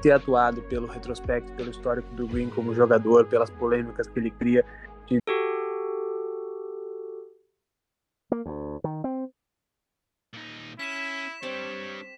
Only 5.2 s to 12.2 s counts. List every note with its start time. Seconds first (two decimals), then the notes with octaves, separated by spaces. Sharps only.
5.27 F#4 G4 A4
8.32 A#3
8.46 D2
8.84 D#3
9.04 C4
10.33 A#2 D#4
10.79 C#4 E4 B6 E7
11.43 G3 C4 D4 G4 C#5 G5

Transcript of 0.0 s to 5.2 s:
ter atuado pelo retrospecto, pelo histórico do Green como jogador, pelas polêmicas que ele cria, de